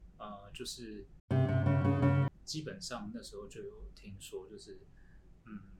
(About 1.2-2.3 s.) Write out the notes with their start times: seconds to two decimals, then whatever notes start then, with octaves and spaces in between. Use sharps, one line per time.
1.31 C3
1.49 C3
1.66 C#3
1.85 C#3
2.02 C#3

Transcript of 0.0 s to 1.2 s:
呃就是